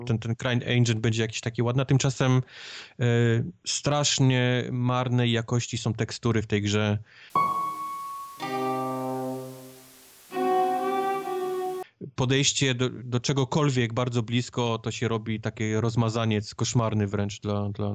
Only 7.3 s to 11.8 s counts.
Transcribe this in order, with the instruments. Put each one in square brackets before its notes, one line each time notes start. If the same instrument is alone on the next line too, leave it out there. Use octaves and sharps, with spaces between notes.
[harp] C#6
[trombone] C3 [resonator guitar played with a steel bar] D#4 G4
[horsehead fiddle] C4 F#4
G4
F#4